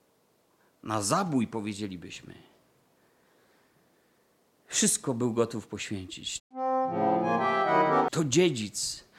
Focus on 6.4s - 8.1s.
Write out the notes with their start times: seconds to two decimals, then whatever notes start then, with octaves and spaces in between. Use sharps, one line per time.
6.53 C4
6.86 A2 C#3 F3
7.22 A#3 F4 G#5
7.39 G4 E5 G5
7.65 D#3 F#3 E4 D#5 F#5
7.88 B3 C#4 G4 A4 A#4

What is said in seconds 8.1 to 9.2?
To dziedzic,